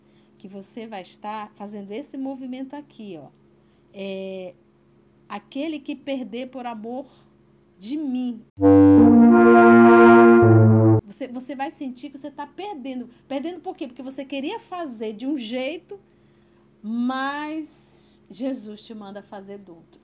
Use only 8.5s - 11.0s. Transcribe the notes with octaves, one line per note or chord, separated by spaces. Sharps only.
G2
A#3
F4
A2